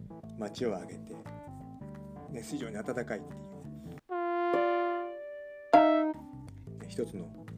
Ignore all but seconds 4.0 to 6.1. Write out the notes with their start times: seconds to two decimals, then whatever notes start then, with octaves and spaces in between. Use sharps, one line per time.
4.11 F4
4.53 D5
5.73 D#4 E5 F5